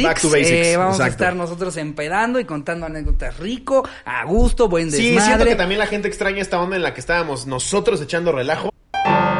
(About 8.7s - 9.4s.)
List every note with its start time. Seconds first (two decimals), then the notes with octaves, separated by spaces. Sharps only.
8.94 G5
9.05 G1 G2 F3 A5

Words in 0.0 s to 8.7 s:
Back to basics, Eh, vamos a estar nosotros empedando y contando anécdotas rico, a gusto, buen Sí, desmadre. siento que también la gente extraña esta onda en la que estábamos nosotros echando relajo,